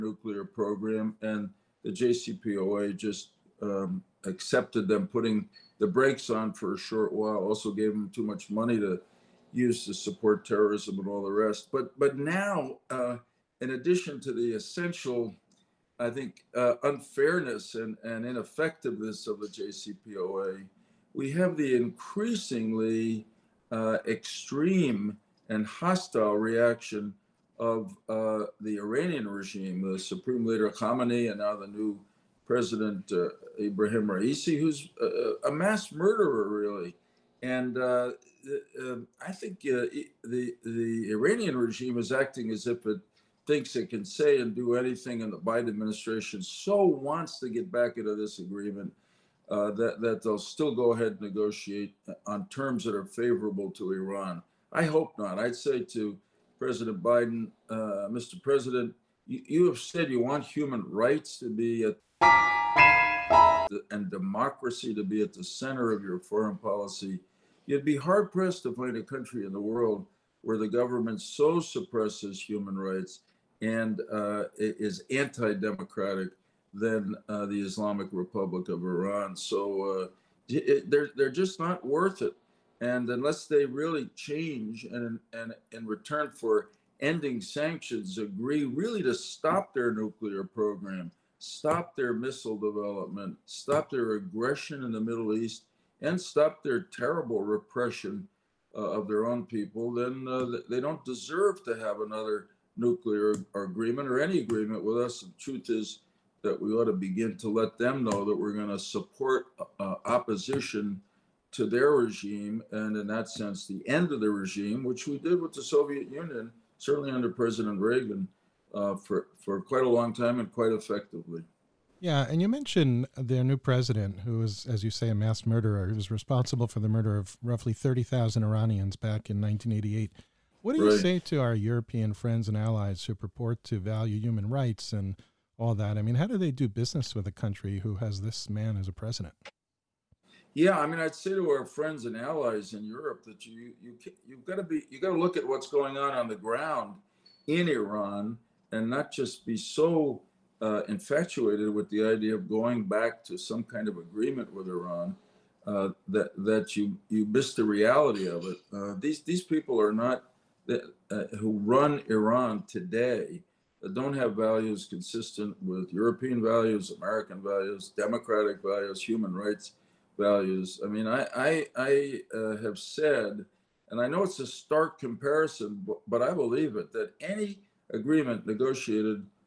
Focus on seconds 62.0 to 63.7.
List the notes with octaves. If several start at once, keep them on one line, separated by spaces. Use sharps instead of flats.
G#5 A#5 D6 B6
F5 B5 G#6 C7 D#7 E7
E5 G#5 A#5 B5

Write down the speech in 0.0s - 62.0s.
nuclear program. And the JCPOA just um, accepted them putting the brakes on for a short while. Also gave them too much money to use to support terrorism and all the rest. But but now, uh, in addition to the essential, I think, uh, unfairness and, and ineffectiveness of the JCPOA, we have the increasingly uh, extreme and hostile reaction of uh, the Iranian regime, the Supreme Leader Khamenei, and now the new President uh, Ibrahim Raisi, who's a, a, mass murderer, really. And uh, uh, I think uh, the the Iranian regime is acting as if it thinks it can say and do anything, and the Biden administration so wants to get back into this agreement uh, that that they'll still go ahead and negotiate on terms that are favorable to Iran. I hope not. I'd say to President Biden, uh, Mr. President, you, you have said you want human rights to be at